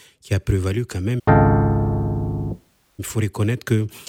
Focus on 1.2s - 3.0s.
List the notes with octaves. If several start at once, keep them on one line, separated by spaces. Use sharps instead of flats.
G#1 C#2 A4 D#5 F5 G5